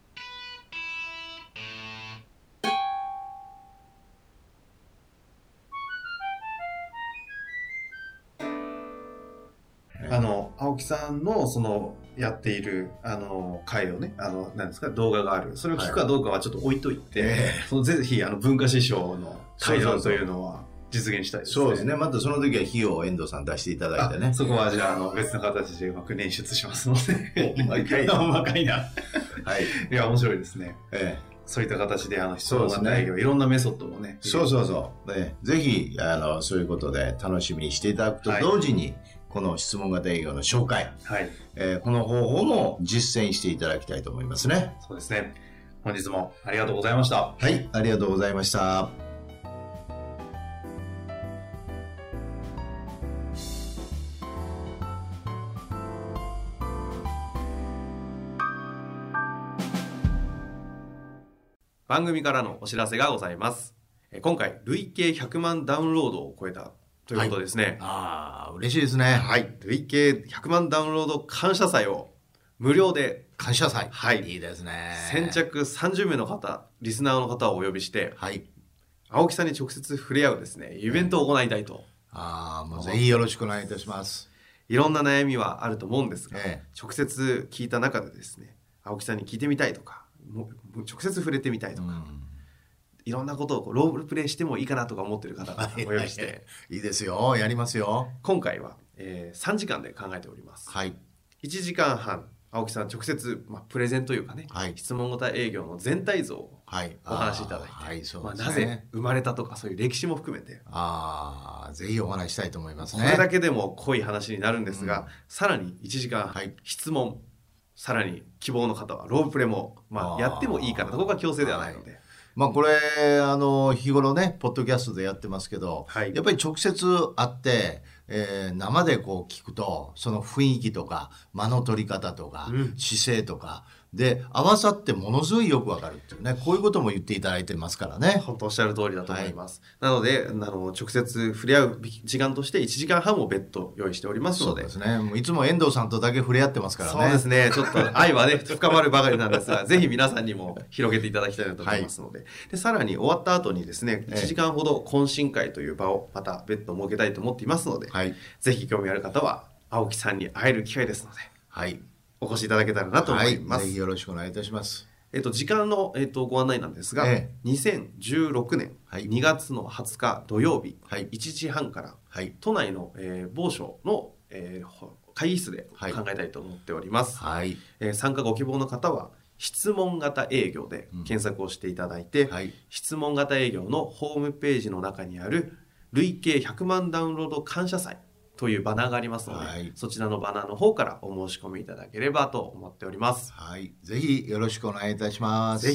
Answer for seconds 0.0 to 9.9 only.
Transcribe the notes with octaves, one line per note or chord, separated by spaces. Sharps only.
B4
E4
A2
G5 G#5 C#6
C#6
F#6
F6
G5
A5
F5
A#5
D#7
G#6
B6
C7
G6
A3 B3 D4 D#4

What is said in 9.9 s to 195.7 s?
ええあの、青木さんの、その、やっている、あの、回をね、あの、なんですか、動画がある。それを聞くかどうかはちょっと置いといて、えそのぜひ、あの、文化師匠の対談というのは実現したいですね。そうですね。またその時は費用を遠藤さん出していただいてねあ。そこはじゃあ、あの、別の形でうまく捻出しますので。かいなかいな。はい。いや、面白いですね。えそういった形で、あの、質問そうですね型営業、いろんなメソッドもね。えそうそうそう。ね、ぜひ、あの、そういうことで楽しみにしていただくとはい同時に、この質問型営業の紹介、はい。えーこの方法も実践していただきたいと思いますね。そうですね。本日もありがとうございました。はい、ありがとうございました。番組からのお知らせがございます。えー今回、累計100万ダウンロードを超えた ということですね。ああ、嬉しいですね。はい。累計100万ダウンロード感謝祭を 無料で感謝祭。はいいいですね。先。着30名の方、リスナーの方をお呼びして、はい。青木さんに直接触れ合うですね、イベントを行いたいと。ああ、もうぜひよろしくお願いいたします。いろんな悩みはあると思うんですが、ええ直接聞いた中でですね、青木さんに聞いてみたいとか、もう直接触れてみたいとか、いろんなことをこうロールプレイしてもいいかなとか思ってる方々をお呼びして、いいですよ。やりますよ。今回は、えー3時間で考えております。はい。1時間半、青木さん直接、まあ、プレゼンというかね、はい質問型営業の全体像をはい。お話しいただいて、はい、そうまあ。なぜ生まれたとかそういう歴史も含めて、ああ、ぜひお話ししたいと思いますこね。れだけでも濃い話になるんですが、さらに1時間、はい質問、さらに希望の方はロールプレイも、まあ、やってもいいかなと、ここは強制ではないので、まあこれ、あの、日頃ね、ポッドキャストでやってますけど、はい。やっぱり直接会って、えー生でこう聞くと、その雰囲気とか、間の取り方とか、うん。姿勢とか、で、合わさってものすごいよくわかるっていうね、こういうことも言っていただいてますからね。本当おっしゃる通りだと思います。なので、あの、直接触れ合う時間として1時間半も別途用意しておりますので、そうですね。いつも遠藤さんとだけ触れ合ってますからね。そうですね。ちょっと愛はね、深まるばかりなんですが、 ぜひ皆さんにも広げていただきたいなと思いますので。で、さらに終わった後にですね、ええ1時間ほど懇親会という場をまた別途設けたいと思っていますので、はい。ぜひ興味ある方は、青木さんに会える機会ですので、はい。お越しいただけたらなと思います。はい。ぜひよろしくお願いいたします。えっと、時間の、えっと、ご案内なんですが、え2016年はい2月の20日土曜日、はい1時半から、はい。都内の、えー某所の、えーほ会議室ではい考えたいと思っております。はい。えー参加ご希望の方は、質問型営業で検索をしていただいて、はい。質問型営業のホームページの中にある、累計100万ダウンロード感謝祭 というバナーがありますので、はいそちらのバナーの方からお申し込みいただければと思っております。はい。ぜひよろしくお願いいたします。ぜ。